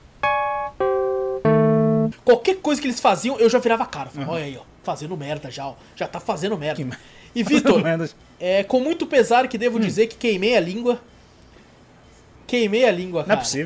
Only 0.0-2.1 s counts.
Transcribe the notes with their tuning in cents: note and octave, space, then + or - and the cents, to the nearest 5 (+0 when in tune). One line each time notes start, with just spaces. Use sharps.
D5 +0 G#5 +15 C#6 +0
G4 -30 C5 +0
D#3 +5 A3 +10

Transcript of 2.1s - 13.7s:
Qualquer coisa que eles faziam, eu já virava a cara. Falava, olha aí, ó, fazendo merda já, ó. Já tá fazendo merda. Que E Vitor, é, com muito pesar que Hum. devo dizer que queimei a língua. Queimei a língua, Não é cara. possível.